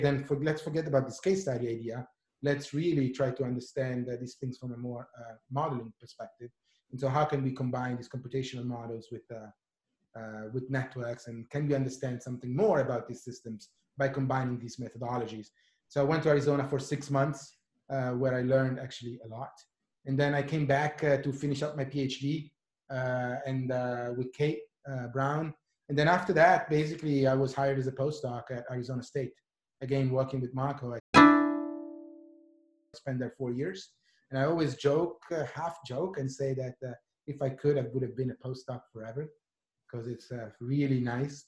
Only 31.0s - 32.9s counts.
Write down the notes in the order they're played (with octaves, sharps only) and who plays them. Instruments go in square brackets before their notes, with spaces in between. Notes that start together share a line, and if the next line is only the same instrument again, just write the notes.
[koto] D4 E4 G#5